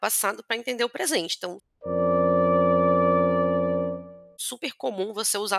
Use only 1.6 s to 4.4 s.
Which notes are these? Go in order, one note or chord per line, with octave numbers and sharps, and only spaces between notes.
F2 C#4 A#4 C5 D5